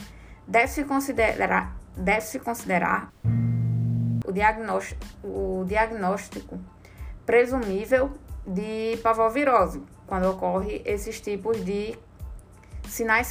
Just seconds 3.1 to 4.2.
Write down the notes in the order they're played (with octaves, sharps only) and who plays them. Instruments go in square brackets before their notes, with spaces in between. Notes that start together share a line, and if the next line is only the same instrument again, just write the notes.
[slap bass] A#2 E3 A#3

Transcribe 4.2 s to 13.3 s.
o, diagnóstico, o diagnóstico presumível de pavovirose, quando ocorre esses tipos de sinais